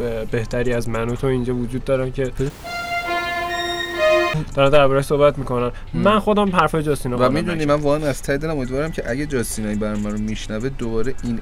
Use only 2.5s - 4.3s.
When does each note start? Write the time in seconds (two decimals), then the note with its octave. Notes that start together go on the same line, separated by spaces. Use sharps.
2.65 F5
3.06 F4
3.51 A#6
3.93 F4 D#5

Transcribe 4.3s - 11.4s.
دارن درباره صحبت می‌کنن من خودم حرفای جاستینا و می‌دونی. من واقعا از ته دلم امیدوارم که اگه جاستینا این برنامه رو میشنوه دوباره این